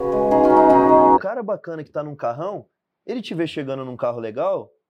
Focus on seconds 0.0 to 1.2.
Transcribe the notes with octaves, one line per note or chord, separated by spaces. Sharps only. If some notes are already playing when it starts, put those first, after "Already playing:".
Already playing: C#3 F#4 B4
G#3
C#3 D#4 G#4
C#4 F#4
F#3
D#4
B2 D#4 G#4
F#3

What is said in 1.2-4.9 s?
O cara bacana que tá num carrão, ele te vê chegando num carro legal,